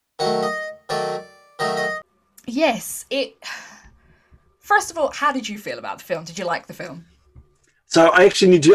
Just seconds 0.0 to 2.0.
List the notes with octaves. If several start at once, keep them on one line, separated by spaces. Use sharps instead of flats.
D#3 F#3 A3 F#5
D#5
D#3 F#3 A3 D5
D#3 F#3 A3 D#5
D#5